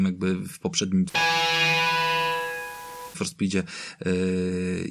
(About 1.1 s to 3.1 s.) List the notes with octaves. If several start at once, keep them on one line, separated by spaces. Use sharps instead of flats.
B4 G#5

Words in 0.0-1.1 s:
jakby w poprzednim Need